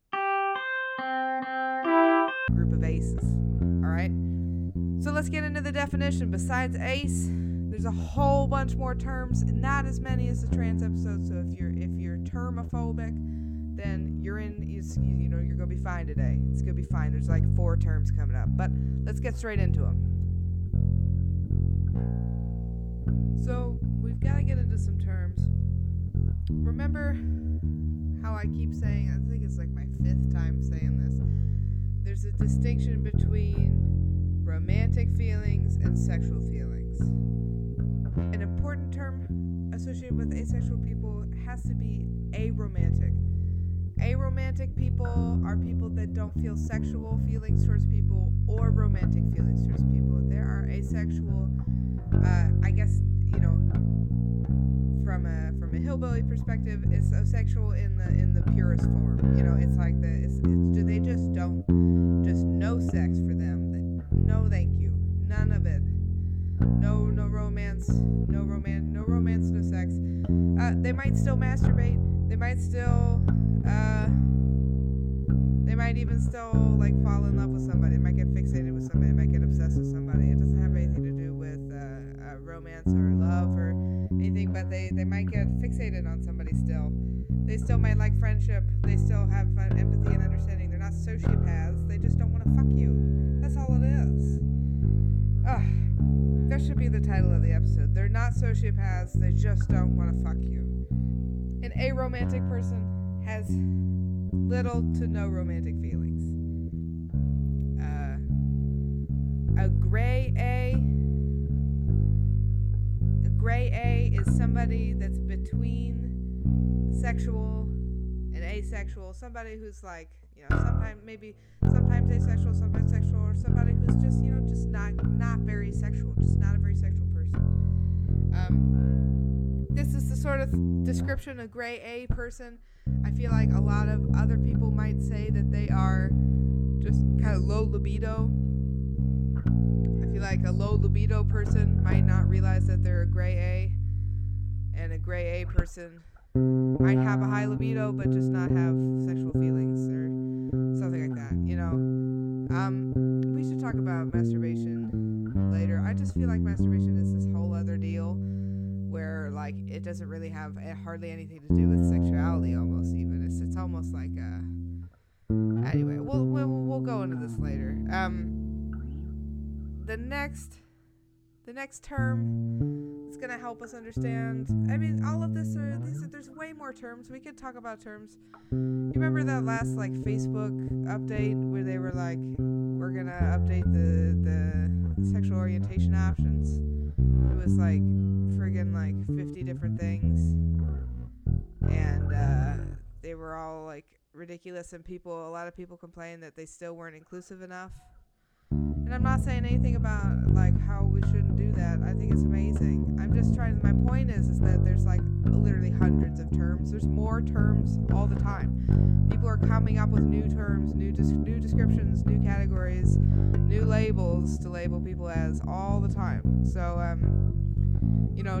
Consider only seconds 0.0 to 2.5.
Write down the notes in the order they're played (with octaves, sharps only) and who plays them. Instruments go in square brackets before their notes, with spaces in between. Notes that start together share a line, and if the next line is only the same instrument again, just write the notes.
[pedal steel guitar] G4
C5
C4
C4
[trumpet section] E4 [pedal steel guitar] G4
[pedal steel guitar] C5